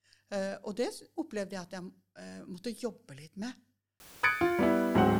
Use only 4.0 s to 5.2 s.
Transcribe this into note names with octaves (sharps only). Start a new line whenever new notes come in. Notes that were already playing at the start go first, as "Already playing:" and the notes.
D#6 F#6 G#6 A6 C#7 D7
F4
G3 B3 E4
D1 G#2 F#3 C4 C5 F#5